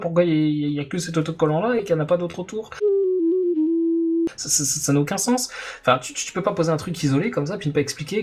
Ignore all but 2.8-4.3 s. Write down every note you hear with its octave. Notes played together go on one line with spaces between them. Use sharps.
G#4
G4
F#4
E4
F#4
F4
D#4
E4